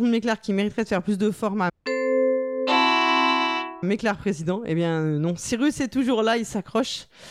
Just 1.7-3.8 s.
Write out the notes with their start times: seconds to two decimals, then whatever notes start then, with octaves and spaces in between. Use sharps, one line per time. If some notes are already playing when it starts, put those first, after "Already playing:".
1.86 C4 A4 C5
2.67 C4 E4 F#4 A5 C6